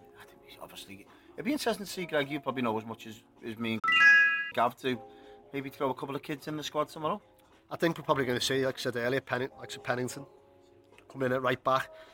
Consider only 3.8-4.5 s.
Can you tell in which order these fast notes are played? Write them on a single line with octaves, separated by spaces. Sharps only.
E6 B6 F7 D#7 G#6